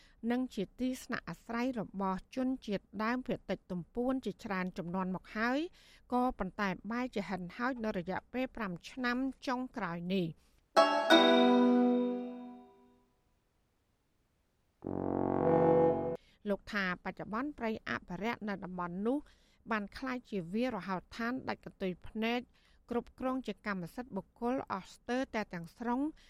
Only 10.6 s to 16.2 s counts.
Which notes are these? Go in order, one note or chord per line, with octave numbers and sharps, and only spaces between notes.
D4 C#5 E5 G#5
G3 B3 E4 F#5
F#1
E3